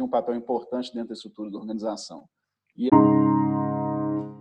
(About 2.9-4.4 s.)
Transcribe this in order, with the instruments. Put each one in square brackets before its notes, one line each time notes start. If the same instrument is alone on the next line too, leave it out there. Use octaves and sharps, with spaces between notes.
[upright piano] G#2 C#3 A#5 C6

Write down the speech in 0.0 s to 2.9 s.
um papel importante dentro da estrutura da organização. E